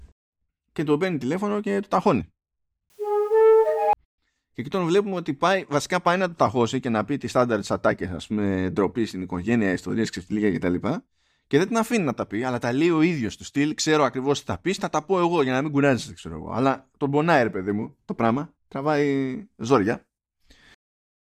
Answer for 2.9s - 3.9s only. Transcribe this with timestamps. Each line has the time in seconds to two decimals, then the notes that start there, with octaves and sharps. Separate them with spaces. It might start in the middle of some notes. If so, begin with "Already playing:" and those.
3.00 G#4
3.31 A4
3.64 D#5
3.77 G#5